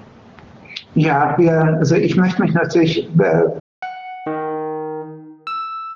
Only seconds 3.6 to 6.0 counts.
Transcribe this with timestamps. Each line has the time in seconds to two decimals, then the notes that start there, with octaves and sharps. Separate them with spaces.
3.82 F#5
4.26 D#3
5.47 E6